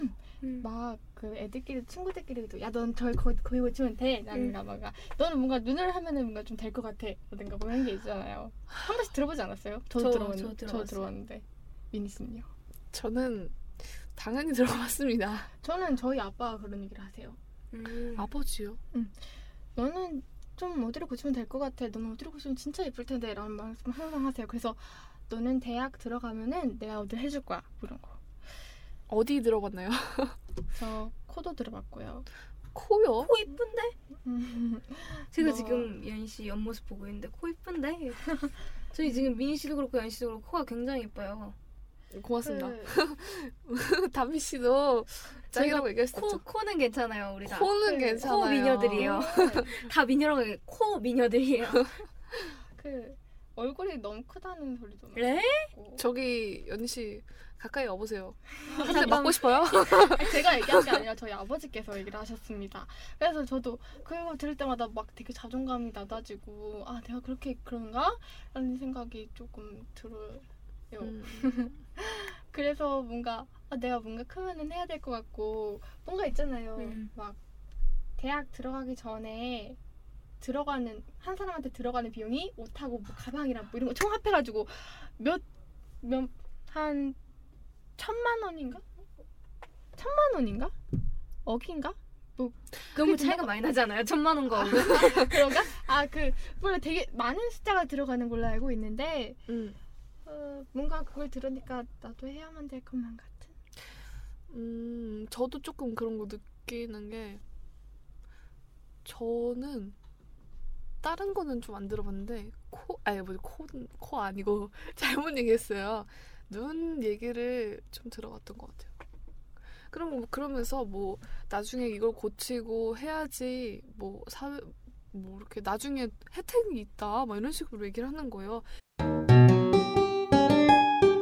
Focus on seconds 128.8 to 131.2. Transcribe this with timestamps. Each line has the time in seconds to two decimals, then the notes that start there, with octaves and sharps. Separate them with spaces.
128.99 D#2
129.29 B2
129.48 F#3
129.73 G4
129.96 G4
130.32 C#4
130.50 D4
130.69 G#5
131.02 G4